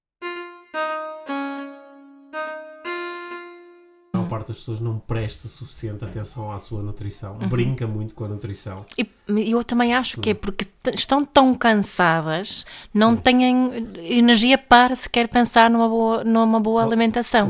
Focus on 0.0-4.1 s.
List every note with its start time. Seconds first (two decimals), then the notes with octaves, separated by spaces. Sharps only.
0.22 F4
0.74 D#4
1.27 C#4
2.33 D#4
2.85 F4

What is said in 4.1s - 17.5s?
maior parte das pessoas não presta suficiente atenção à sua nutrição. Brinca muito com a nutrição. E eu também acho que é porque estão tão cansadas, não têm energia para sequer pensar numa boa, numa boa Cla- alimentação.